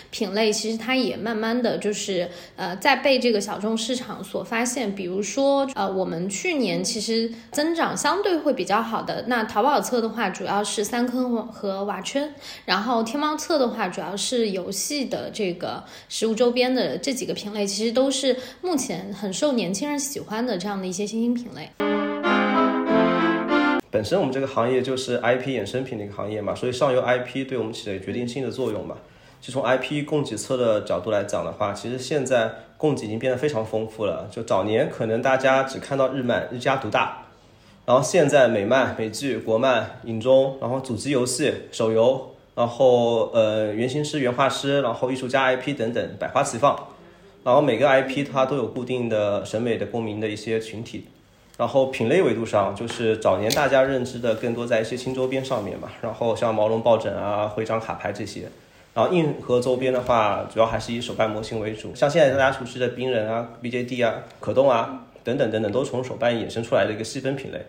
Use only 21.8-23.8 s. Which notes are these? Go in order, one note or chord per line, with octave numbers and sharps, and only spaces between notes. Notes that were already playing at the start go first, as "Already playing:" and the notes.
Already playing: G#3 D4
G#3 C4 D4 F4
E4
F3 A3 C4 E4
E4
C4 D4 F4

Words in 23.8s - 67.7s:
本身我们这个行业就是 IP 衍生品的一个行业嘛，所以上游 IP 对我们起了决定性的作用嘛。就从 IP 供给侧的角度来讲的话，其实现在供给已经变得非常丰富了。就早年可能大家只看到日漫，日家独大，然后现在美漫、美剧、国漫、影中，然后主机游戏、手游，然后呃原型师、原画师，然后艺术家 IP 等等百花齐放，然后每个 IP 它都有固定的审美的共鸣的一些群体。然后品类维度上，就是早年大家认知的更多在一些轻周边上面嘛，然后像毛绒抱枕啊、徽章卡牌这些。然后硬核周边的话，主要还是以手办模型为主，像现在大家熟悉的冰人啊、BJD 啊、可动啊等等等等，都从手办衍生出来的一个细分品类。